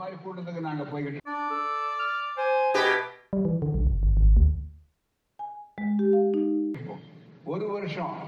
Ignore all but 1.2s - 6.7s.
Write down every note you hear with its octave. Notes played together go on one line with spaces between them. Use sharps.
D4 D5
A4 E6
F6
C5 G#5
B2 G4 B4 D#5 G#6
G3
E3
D3
B1
F#1
G1
G#1
D2
G#5
G#3
G4
F5
D#4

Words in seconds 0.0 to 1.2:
மாதிரி கூட்டத்துக்கு நாங்க போய்கிட்டு